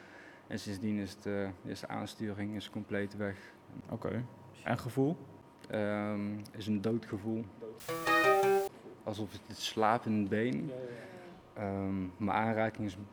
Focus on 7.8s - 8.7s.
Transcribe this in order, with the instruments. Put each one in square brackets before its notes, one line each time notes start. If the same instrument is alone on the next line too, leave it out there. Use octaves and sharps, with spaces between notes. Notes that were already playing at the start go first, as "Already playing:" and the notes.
[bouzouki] E3
[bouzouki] E3 [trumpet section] D#5
[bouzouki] G3
G3